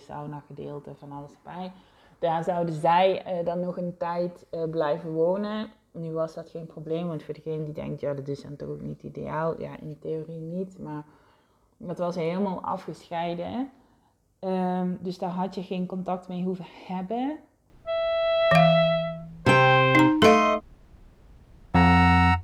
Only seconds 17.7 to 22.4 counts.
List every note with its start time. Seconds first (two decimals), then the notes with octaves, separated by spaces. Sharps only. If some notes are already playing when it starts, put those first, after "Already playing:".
17.88 E5
18.51 E3 F5
19.46 C3 C5 G5
19.95 D#4 A#5
20.22 A3 A4 D#5 F5 C6
21.75 F2 F#5 A#5 E6